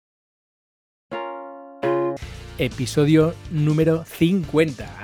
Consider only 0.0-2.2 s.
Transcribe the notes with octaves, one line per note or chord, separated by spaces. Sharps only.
C#4 F4 A#4
C#3 F4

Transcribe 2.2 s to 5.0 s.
Episodio número 50.